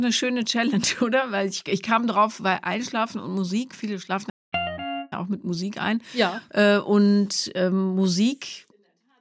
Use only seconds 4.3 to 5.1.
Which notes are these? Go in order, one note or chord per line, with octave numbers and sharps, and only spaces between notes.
F2 F5
D#5
C#4 F5